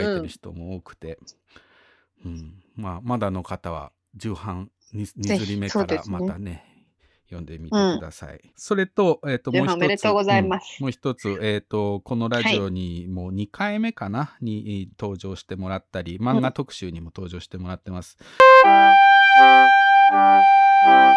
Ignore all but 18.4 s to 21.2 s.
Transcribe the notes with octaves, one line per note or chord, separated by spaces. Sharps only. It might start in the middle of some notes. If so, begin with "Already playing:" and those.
Already playing: C5
G3 E4 G4 G5
C4 G4
G3 D4 G4 G5
G3 C4 E4 G4